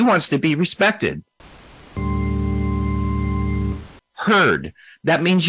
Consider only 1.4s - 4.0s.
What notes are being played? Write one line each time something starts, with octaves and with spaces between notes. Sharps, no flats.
D2 A2 D3 G3 C6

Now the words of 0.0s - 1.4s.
wants to be respected,